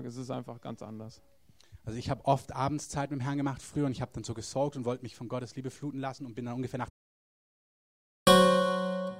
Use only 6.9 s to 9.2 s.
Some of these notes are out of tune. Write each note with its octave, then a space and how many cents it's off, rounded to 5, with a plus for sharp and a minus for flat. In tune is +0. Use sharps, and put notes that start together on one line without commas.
F#3 +0 F#4 +0 C5 +0